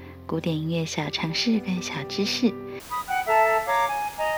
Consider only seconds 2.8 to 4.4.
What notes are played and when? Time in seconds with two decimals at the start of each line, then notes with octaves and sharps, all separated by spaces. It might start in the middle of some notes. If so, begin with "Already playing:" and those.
2.89 B5 D#6
3.08 F#5 G5 F#6
3.27 A4 E5 A5 A#5
3.66 C#5 F5 A#5 D6
3.88 G#5
4.17 D#5 G#5 A#5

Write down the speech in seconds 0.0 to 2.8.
古典音乐小常识跟小知识，